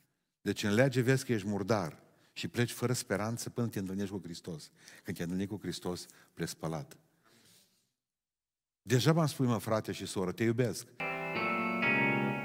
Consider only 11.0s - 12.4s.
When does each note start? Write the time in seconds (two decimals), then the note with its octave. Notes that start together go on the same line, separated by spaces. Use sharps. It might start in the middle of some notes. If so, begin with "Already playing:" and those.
Already playing: E3 G3 C4
11.35 A#2 F#3 A3
11.82 C#2 B2 G3 A#3 C#4